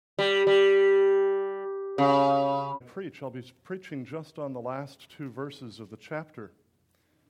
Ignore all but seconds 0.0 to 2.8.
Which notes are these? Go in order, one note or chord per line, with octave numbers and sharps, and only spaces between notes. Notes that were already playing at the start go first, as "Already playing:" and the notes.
G3
G3
C#3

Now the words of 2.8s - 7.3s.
preach, I'll be preaching just on the last two verses of the chapter.